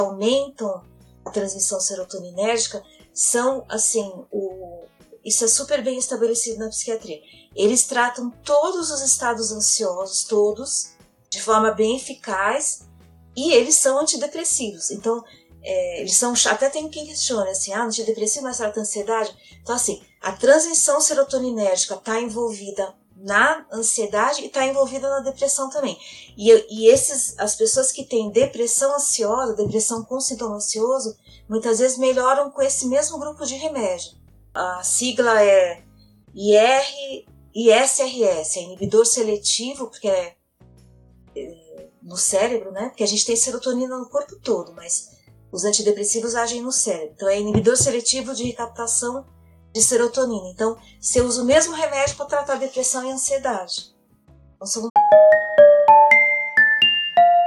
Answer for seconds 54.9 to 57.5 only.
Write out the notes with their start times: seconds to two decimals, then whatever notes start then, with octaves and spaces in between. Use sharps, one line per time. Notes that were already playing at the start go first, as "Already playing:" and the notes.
54.96 G#5
55.12 D#5
55.32 A#6
55.58 D5
55.88 A5
56.11 C7
56.57 A6
56.82 F7
57.17 F5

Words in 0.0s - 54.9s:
aumentam a transmissão serotoninérgica são assim o isso é super bem estabelecido na psiquiatria. Eles tratam todos os estados ansiosos, todos, de forma bem eficaz, e eles são antidepressivos. Então, é, eles são até tem quem questiona assim, ah, antidepressivo mas trata ansiedade. Então, assim, a transmissão serotoninérgica está envolvida na ansiedade e está envolvida na depressão também. E, e esses, as pessoas que têm depressão ansiosa, depressão com sintoma ansioso, muitas vezes melhoram com esse mesmo grupo de remédio. A sigla é IR, ISRS, é inibidor seletivo, porque é, é no cérebro, né? Porque a gente tem serotonina no corpo todo, mas os antidepressivos agem no cérebro. Então é inibidor seletivo de recaptação de serotonina. Então, você usa o mesmo remédio para tratar depressão e ansiedade. Então, são